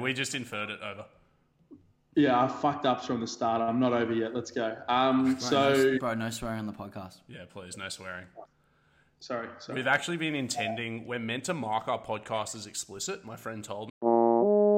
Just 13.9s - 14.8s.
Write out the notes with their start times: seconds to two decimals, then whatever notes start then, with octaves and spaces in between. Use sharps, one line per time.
14.03 A#2
14.43 G#3